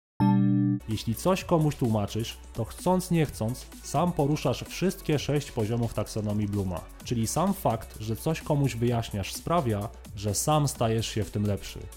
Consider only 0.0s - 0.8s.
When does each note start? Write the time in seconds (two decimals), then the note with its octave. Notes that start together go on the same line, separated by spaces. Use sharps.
0.20 B2 G3 D4 A5